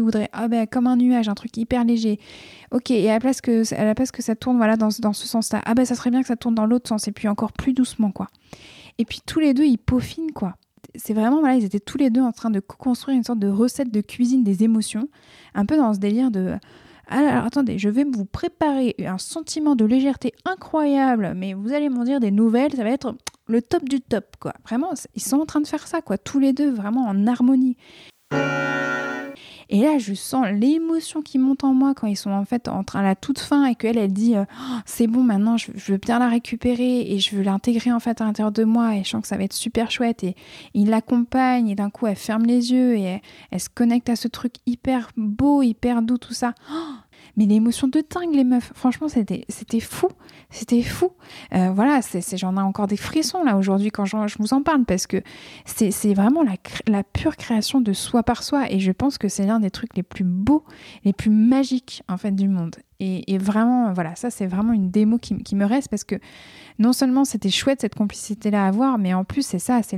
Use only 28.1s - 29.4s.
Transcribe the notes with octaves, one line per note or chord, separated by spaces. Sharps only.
B2 D3 C#4 F6 D7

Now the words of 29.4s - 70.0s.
Et là, je sens l'émotion qui monte en moi quand ils sont en fait en train à la toute fin et qu'elle, elle dit euh, oh, c'est bon, maintenant je, veux bien la récupérer et je veux l'intégrer en fait à l'intérieur de moi et je sens que ça va être super chouette. Et il l'accompagne et d'un coup, elle ferme les yeux et elle, se connecte à ce truc hyper beau, hyper doux, tout ça. Oh, mais l'émotion de dingue, les meufs. Franchement, c'était, c'était fou. C'était fou. Euh, voilà, c'est, j'en ai encore des frissons là aujourd'hui quand je, vous en parle parce que c'est, vraiment la, pure création de soi par soi et je pense que c'est l'un des trucs les plus beaux, les plus magiques en fait du monde. Et, vraiment, voilà, ça c'est vraiment une démo qui, qui, me reste parce que non seulement c'était chouette cette complicité là à avoir, mais en plus c'est ça, c'est